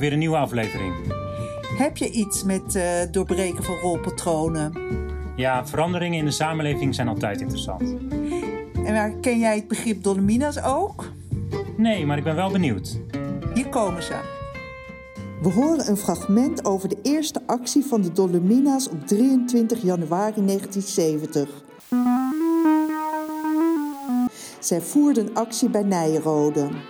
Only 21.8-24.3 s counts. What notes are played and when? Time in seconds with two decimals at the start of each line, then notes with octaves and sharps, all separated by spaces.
21.92 B3
22.06 B3
22.16 C4
22.32 D#4
22.40 E4
22.65 D#4
22.89 D#4
23.13 D#4
23.29 D#4
23.44 D#4
23.61 E4
23.76 D4
23.93 C#4
24.09 B3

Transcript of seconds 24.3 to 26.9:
Zij voerden actie bij Nijrode.